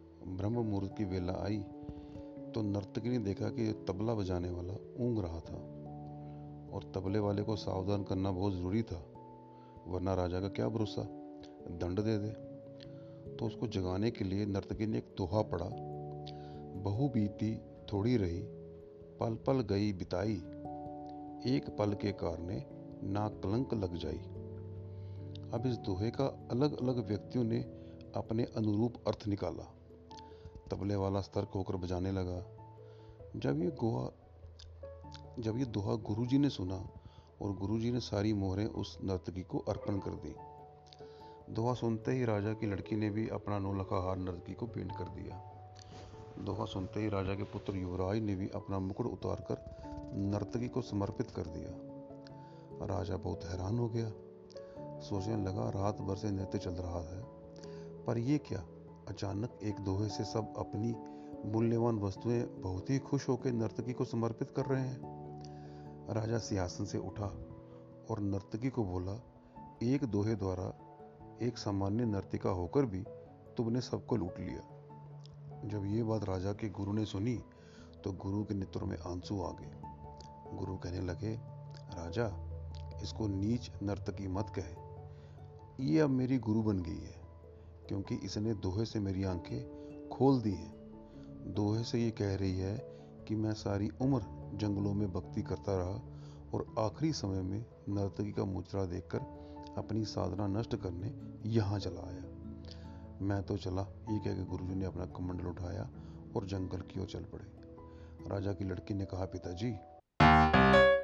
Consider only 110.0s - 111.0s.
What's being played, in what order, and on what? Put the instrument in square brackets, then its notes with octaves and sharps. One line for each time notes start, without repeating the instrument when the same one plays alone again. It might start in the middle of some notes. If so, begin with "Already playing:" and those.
[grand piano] D#2
C2
C#5